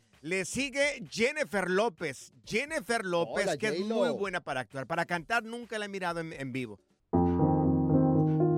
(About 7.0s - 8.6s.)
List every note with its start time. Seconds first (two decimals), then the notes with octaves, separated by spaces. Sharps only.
7.13 F2
7.39 D#3 C4
7.65 F2
7.89 D#3 C4
8.15 D#3
8.40 F4